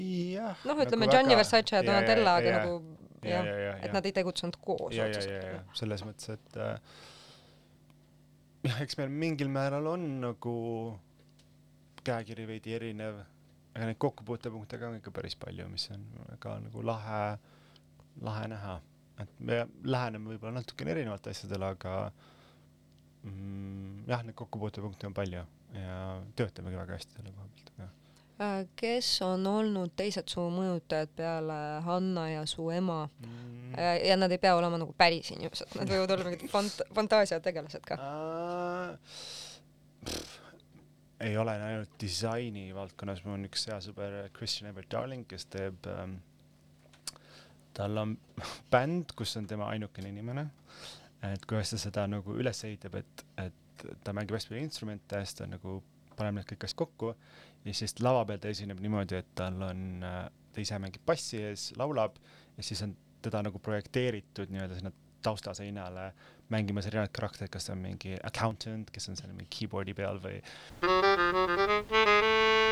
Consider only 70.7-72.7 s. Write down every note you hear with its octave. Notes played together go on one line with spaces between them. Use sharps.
F3
F#3
G3
F3
F#3
F3
G3
G#3
A3
G#3
A3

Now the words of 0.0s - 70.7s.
jah noh, ütleme nagu Gianni väga- Versace ja Donatella, aga ja, nagu ja, jah, ja, ja, et ja. nad ei tegutsenud koos otseselt. selles mõttes, et äh, jah, eks meil mingil määral on nagu käekiri veidi erinev, aga neid kokkupuutepunkte ka on ikka päris palju, mis on väga nagu lahe, lahe näha. et me läheneme võib-olla natukene erinevalt asjadele, aga mm, jah, neid kokkupuutepunkte on palju ja töötamegi väga hästi selle koha pealt, aga Äh, kes on olnud teised su mõjutajad peale Hanna ja su ema? mm. Äh, ja nad ei pea olema nagu päris inimesed, nad võivad olla mingid fant-, fantaasiategelased ka. Pff, ei ole ainult disaini valdkonnas, mul on üks hea sõber Christian Everett Darling, kes teeb ähm,, tal on bänd, kus on tema ainukene inimene. et kuidas ta seda nagu üles ehitab, et, et ta mängib hästi palju instrumente, siis ta nagu paneb need kõik asjad kokku ja siis lava peal ta esineb niimoodi, et tal on, ta ise mängib bassi ees, laulab ja siis on teda nagu projekteeritud nii-öelda sinna taustaseinale mängimas erinevaid karaktereid, kas ta on mingi accountant, kes on seal mingi keyboard'i peal või,